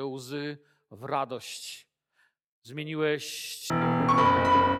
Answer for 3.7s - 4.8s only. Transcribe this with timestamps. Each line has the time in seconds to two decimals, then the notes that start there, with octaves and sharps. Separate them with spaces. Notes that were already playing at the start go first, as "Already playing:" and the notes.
Already playing: E1 E3
3.81 E1
4.00 C#3
4.09 C#6
4.18 F#1 B5
4.36 F#1
4.45 B5
4.55 C#3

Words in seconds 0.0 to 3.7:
łzy w radość. Zmieniłeś